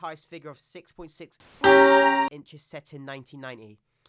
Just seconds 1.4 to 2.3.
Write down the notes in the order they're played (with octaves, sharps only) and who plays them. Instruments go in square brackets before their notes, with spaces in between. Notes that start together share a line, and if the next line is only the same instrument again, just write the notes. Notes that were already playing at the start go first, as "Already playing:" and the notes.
[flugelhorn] C#4 [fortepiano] G4 [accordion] A#5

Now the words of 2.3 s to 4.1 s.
inches set in 1990.